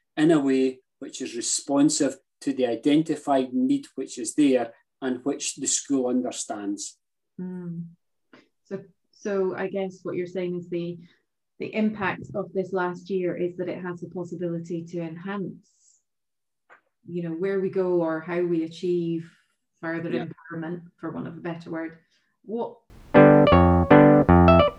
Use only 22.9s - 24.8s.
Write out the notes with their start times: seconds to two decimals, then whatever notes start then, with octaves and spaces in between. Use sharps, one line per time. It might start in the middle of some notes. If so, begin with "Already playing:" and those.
23.14 D3 G3 B3 D4
23.47 D5
23.52 F2 C#5
23.91 D3 G3 B3 D4
24.29 F2
24.48 E5
24.59 D5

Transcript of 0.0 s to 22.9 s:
in a way which is responsive to the identified need which is there and which the school understands. Mm. So, so I guess what you're saying is the the impact of this last year is that it has the possibility to enhance, you know, where we go or how we achieve further yeah. empowerment, for want of a better word. What